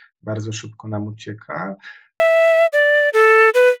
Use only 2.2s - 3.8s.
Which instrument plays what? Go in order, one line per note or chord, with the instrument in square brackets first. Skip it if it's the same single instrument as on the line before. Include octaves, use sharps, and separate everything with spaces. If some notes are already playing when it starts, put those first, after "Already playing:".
Already playing: [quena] E5
D5
A4
B4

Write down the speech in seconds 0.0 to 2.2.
bardzo szybko nam ucieka